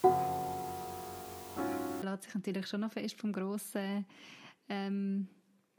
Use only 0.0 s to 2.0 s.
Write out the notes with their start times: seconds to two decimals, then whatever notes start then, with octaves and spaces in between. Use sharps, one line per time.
0.04 F#1 F2 C#3 F3 F#4 F#5
1.56 G#2 F#3 C#4 F4